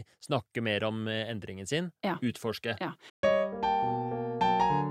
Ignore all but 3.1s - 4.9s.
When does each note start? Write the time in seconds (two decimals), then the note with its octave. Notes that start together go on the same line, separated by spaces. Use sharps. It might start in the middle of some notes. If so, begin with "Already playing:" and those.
3.23 G3 C#5 D#5
3.52 A#3
3.63 G5 A5
3.82 B2
4.11 A#3
4.40 F#3 G5 A5
4.60 G#5 A#5
4.70 D3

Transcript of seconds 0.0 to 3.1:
snakke mer om eh, endringen sin, Ja. utforske. Ja.